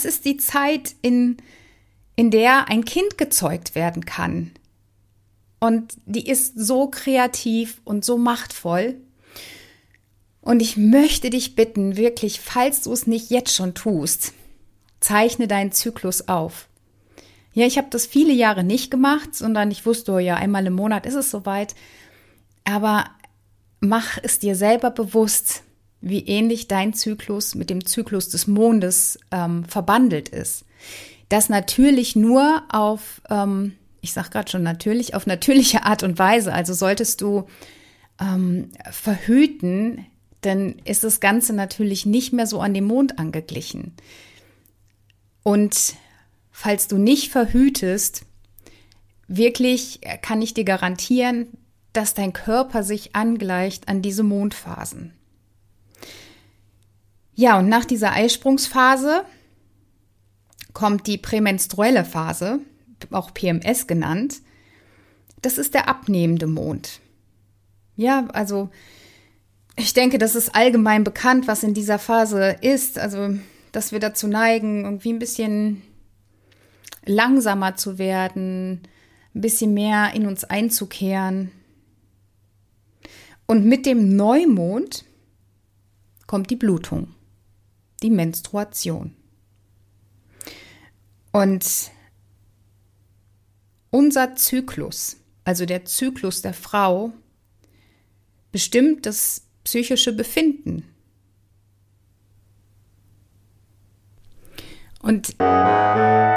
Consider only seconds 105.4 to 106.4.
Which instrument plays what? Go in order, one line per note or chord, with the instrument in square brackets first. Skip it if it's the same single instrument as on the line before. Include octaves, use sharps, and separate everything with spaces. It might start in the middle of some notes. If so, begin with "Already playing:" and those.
Already playing: [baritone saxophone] F#2 [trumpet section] B3 E4 G#4 D#5 F#5
[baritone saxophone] G#2
[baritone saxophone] A2 [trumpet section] E4 A4 D#5 F#5